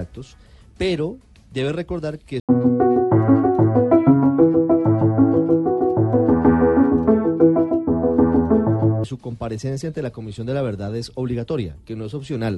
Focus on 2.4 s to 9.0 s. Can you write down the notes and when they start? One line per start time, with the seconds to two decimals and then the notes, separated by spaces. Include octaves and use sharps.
2.49 B2
2.64 B2
2.80 F#4
2.96 F#4
3.11 A2
3.28 C#4
3.44 F#4
3.58 A2
3.75 B3
3.91 E4
4.07 C#3
4.23 C#4
4.38 E3
4.54 E3
4.69 E4
4.85 A2
5.01 A2
5.18 C#4
5.33 E3
5.49 E3
5.66 F#4
5.81 F#4
5.97 A2
6.13 B3
6.28 E2
6.44 E2
6.61 B3
6.76 C#4
6.91 E2
7.07 A3
7.24 E3
7.40 E3
7.56 E4
7.71 E4
7.87 E2
8.03 B3
8.18 E2
8.34 E2
8.50 A3
8.66 A2
8.82 A2